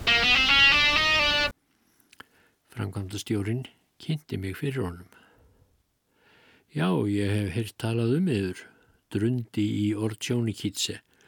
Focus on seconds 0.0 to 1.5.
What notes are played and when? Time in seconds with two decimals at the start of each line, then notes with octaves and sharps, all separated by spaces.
0.08 A#3
0.22 B3
0.35 C4
0.49 C#4
0.72 D4
0.96 D#4
1.19 D4